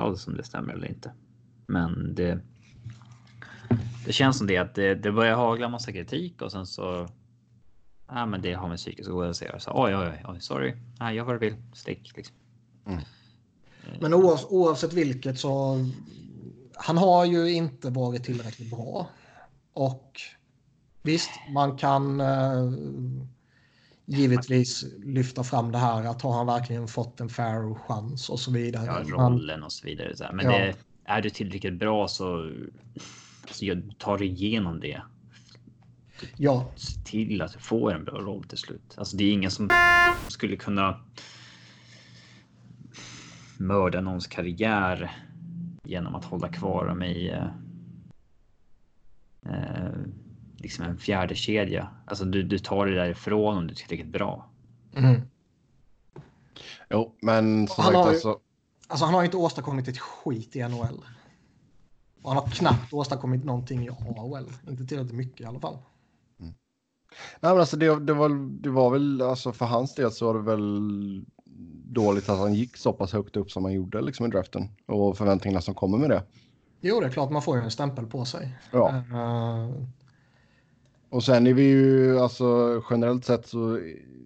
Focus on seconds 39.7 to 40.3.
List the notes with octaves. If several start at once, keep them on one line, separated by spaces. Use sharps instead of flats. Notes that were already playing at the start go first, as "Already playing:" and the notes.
Already playing: F4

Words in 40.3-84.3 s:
skulle kunna mörda någons karriär genom att hålla kvar dem i eh, eh, liksom en fjärde kedja. Alltså du, du tar det därifrån om du är tillräckligt bra. Mm. Jo, men som han sagt har, alltså... alltså. Han har inte åstadkommit ett skit i NHL. Och han har knappt åstadkommit någonting i AHL. Inte tillräckligt mycket i alla fall. Mm. Nej, men alltså det, det, var, det var väl, alltså för hans del så var det väl dåligt att han gick så pass högt upp som han gjorde liksom i draften. Och förväntningarna som kommer med det. Jo, det är klart man får ju en stämpel på sig. Ja. Uh... Och sen är vi ju, alltså generellt sett så